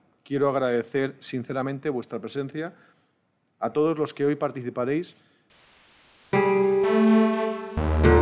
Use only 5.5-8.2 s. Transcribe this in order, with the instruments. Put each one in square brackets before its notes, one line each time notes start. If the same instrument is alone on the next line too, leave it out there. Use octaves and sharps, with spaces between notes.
[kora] G3 G#4
[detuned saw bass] A3
D#2
[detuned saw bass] D#2 [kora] A#2 D3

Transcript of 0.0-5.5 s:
quiero agradecer sinceramente vuestra presencia a todos los que hoy participaréis